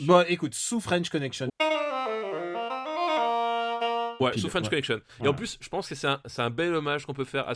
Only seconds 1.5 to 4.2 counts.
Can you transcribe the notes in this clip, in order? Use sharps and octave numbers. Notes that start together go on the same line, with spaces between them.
D#4
D#4
D4
C4
A3
G3
D#3
F3
A#3
C4
D#4
F4
D#4
A#3
A#3